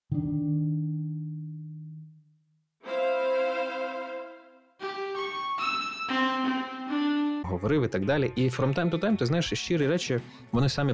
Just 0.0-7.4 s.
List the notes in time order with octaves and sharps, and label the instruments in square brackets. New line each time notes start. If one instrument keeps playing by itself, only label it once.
[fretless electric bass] D#3 D4
[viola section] C4 E4 C5 F5
[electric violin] G4
C#6
E6
C4
C4
D4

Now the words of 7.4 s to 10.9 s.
говорив і так далі. І from time to time, ти знаєш, щирі речі, вони самі